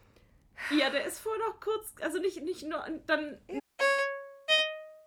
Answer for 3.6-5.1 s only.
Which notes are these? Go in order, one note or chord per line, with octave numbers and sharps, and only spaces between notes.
C#5
D#5